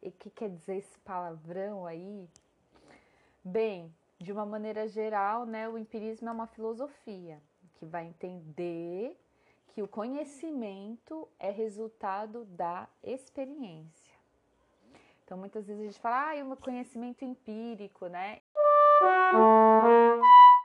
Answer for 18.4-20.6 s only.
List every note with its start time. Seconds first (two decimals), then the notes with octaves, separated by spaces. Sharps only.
18.57 D5
19.01 F#4
19.34 A3
19.81 A#3
20.22 B5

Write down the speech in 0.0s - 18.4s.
E o que quer dizer esse palavrão aí? Bem, de uma maneira geral, né, o empirismo é uma filosofia que vai entender que o conhecimento é resultado da experiência. Então, muitas vezes a gente fala, ah, é um conhecimento empírico, né?